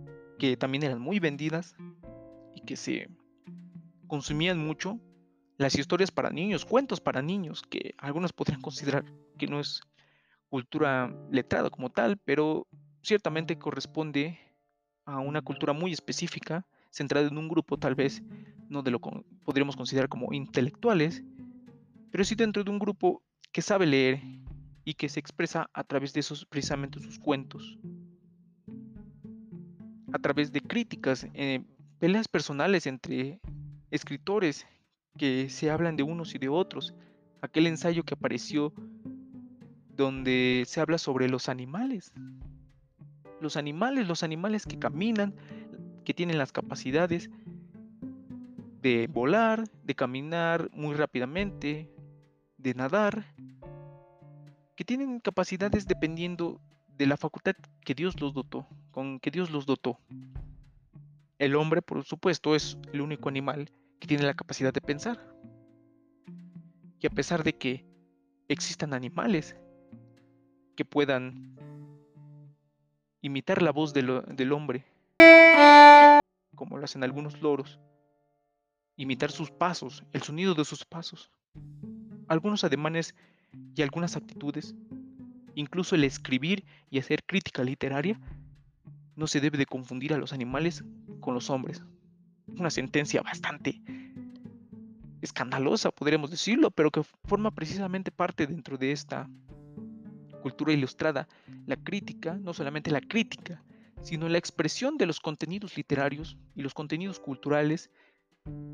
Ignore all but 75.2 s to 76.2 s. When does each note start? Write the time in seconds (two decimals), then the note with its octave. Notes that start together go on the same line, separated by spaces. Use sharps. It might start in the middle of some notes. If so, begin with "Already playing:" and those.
Already playing: E4
75.55 D4